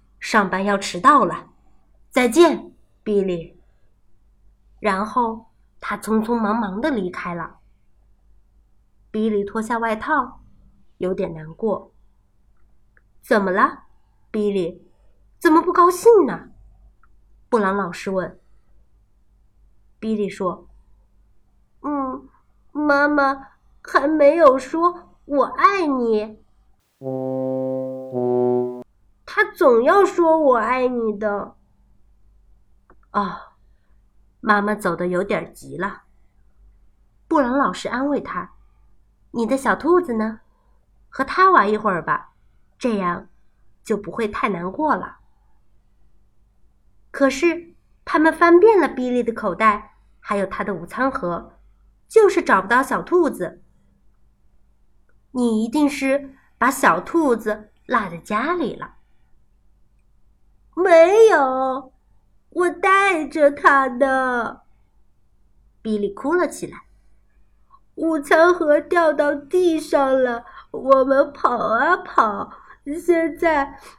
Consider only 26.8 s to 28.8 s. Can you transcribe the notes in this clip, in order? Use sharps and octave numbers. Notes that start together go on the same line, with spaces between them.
C3
B2